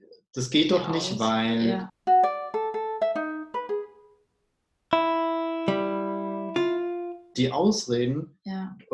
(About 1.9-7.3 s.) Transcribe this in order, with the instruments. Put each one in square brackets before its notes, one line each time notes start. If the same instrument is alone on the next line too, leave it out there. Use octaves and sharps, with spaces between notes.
[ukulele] F#4
D5
A4
A4
E5
D#4
B4
G#4
[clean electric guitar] E4
[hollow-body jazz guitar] G3
F4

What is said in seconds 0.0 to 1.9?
das geht doch Die nicht, weil ja.